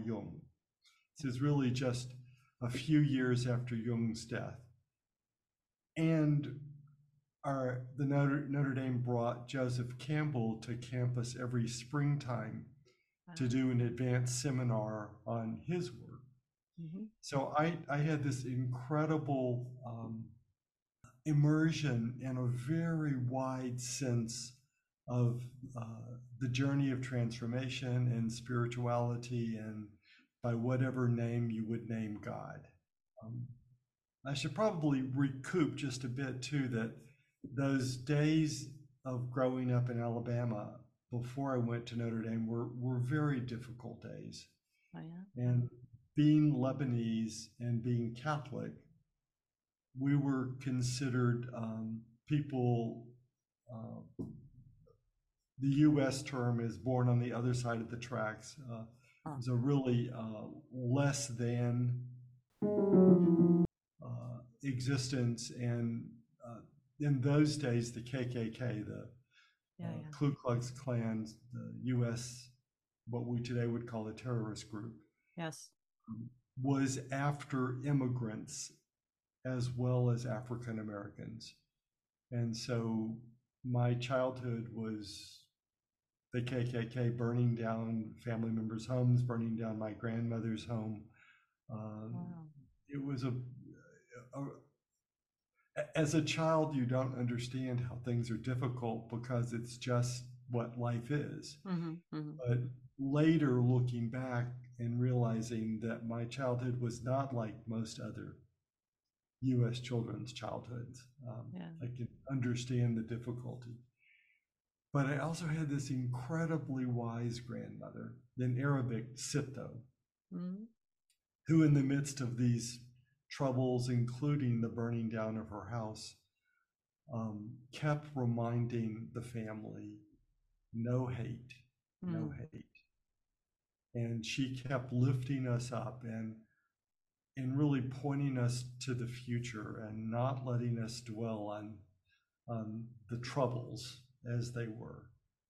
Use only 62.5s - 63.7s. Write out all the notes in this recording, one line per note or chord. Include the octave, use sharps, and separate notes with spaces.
G#3
G3
F#3
F3
E3
F3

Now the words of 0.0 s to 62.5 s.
Jung. This is really just a few years after Jung's death. And our, the Notre, Notre Dame brought Joseph Campbell to campus every springtime to do an advanced seminar on his work. Mm-hmm. So I, I had this incredible um, immersion and a very wide sense of uh, the journey of transformation and spirituality, and by whatever name you would name God. Um, I should probably recoup just a bit too that those days of growing up in Alabama before I went to Notre Dame were, were very difficult days. Oh, yeah. And being Lebanese and being Catholic, we were considered um, people, uh, the US term is born on the other side of the tracks. Uh, huh. It a really uh, less than